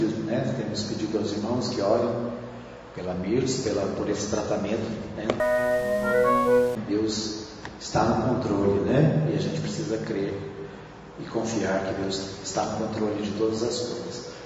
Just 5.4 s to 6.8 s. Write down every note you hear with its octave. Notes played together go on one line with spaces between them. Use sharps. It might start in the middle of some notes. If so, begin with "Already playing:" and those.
Already playing: B3 D#5
B2
G#3
B2 A#4
B4
B3 C#5
B2 B4